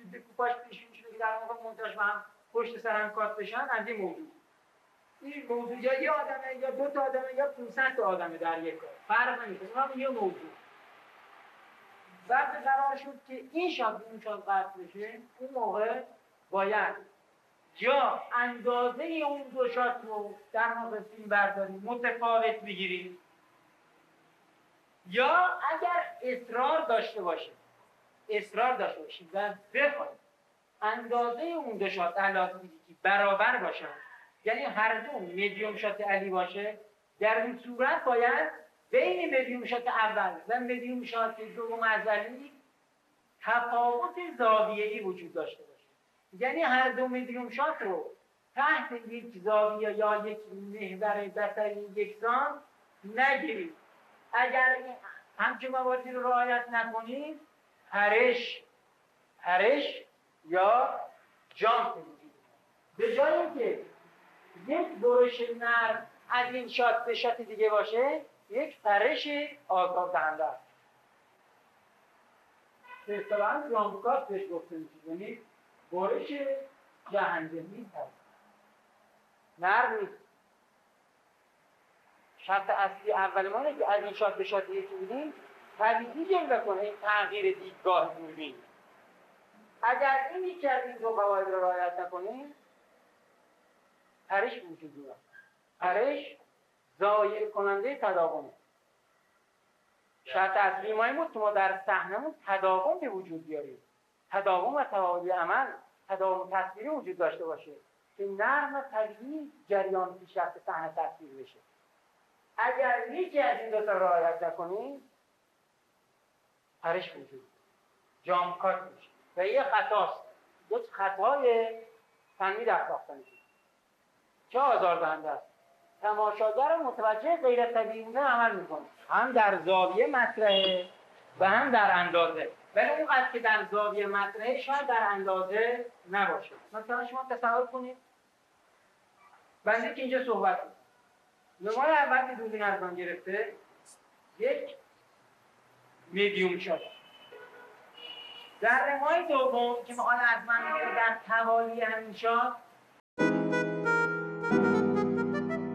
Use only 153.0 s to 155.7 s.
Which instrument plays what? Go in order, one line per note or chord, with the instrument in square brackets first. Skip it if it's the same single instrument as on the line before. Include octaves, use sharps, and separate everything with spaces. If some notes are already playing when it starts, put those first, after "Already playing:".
[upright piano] E3 G#3 C4 D#4 [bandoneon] B4
[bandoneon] B4
A#4
A#4
[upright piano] G#2 E3 G3 B3 [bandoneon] B4
[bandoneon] A#4
A4
G#4
A#4
D5
E5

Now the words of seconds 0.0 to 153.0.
کوپاش پیشون شده که در واقع مونتاژ هم پشت سر هم کات بشن از این موضوع. این موضوع یا یه آدمه یا دو تا آدمه یا 500 تا آدمه در یک کادر. فرق نمی‌کنه. هم یه موضوع. وقتی قرار شد که این شات اون شات قطع بشه اون موقع باید یا اندازه اون دو شات رو در موقع فیلم برداری متفاوت بگیریم یا اگر اصرار داشته باشه اصرار داشته باشیم و بخوایم اندازه اون دو shot که برابر باشن یعنی هر دو medium shot علی باشه در این صورت باید بین medium shot اول و medium shot دوم از علی تفاوت زاویه‌ای وجود داشته باشه. یعنی هر دو medium shot رو تحت یک زاویه یا یک محور بصری یکسان نگیرید. اگر همچون مواردی رو رعایت نکنید پرش پرش یا جامپ به جای اینکه یک برش نر از این شات به شات دیگه باشه یک پرش آگاه دهنده است. به اصطلاحا جامپکات بهش گفته میشه یعنی برش جهنمی هست. نر نیست. شرط اصلی اول ما که از این شات به شات یکی بودیم طبیعی جلوه کنه این تغییر دیدگاه دوربین. اگر این یکی از این دو قواعد رو رعایت نکنیم پرش وجود دارد پرش ضایع کننده تداومه. شرط اصلی ما این بود که ما در صحنمون تداوم به وجود بیاریم. تداوم و تعالی عمل تداوم تصویری وجود داشته باشه که نرم و طبیعی جریان پیشرفت صحنه تصویر بشه. اگر یکی از این دو تا رعایت نکنیم پرش وجود جامکات میشه. و یه خطاست یک خطای فنی در ساختن چه آزاردهنده است. تماشاگر متوجه غیر طبیعی عمل می‌کنه. هم در زاویه مطرحه و هم در اندازه. ولی اونقدر که در زاویه مطرحه شاید در اندازه نباشه. مثلا شما تصور کنید. بنده که اینجا صحبت کنید نمای اول که دوربین از من گرفته یک میدیوم شد در نمای دوم که حال از من در توالی همین شد